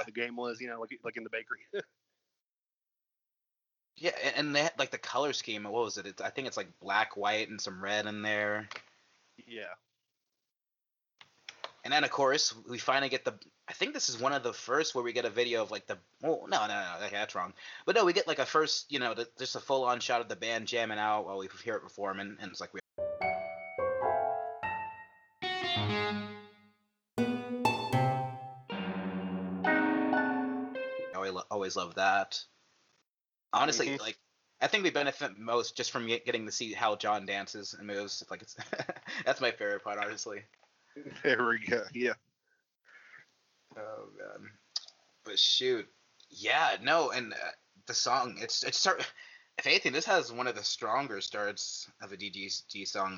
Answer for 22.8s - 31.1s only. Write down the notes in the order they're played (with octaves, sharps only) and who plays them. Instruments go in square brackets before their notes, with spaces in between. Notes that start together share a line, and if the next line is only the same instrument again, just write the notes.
[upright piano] D5
E5 F#5 C#7
C5 C#6
A4 E5 F5 G5 G#5 B5
A5 A#6 E7
[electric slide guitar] F#4
F4
G#2
G#3
[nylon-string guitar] B3
A5
C3
[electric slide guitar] F#2 G3 A#4
[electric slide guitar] C4 G#4 A4 [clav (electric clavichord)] D#4 F#5
[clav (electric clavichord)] F#5 A5
[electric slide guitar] C5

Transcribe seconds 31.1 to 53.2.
always always love that. Honestly, Mhm. like I think we benefit most just from get- getting to see how John dances and moves. Like it's that's my favorite part, honestly. There we go. Yeah. Oh man. But shoot, yeah, no, and uh, the song it's it's start. If anything, this has one of the stronger starts of a DGD song.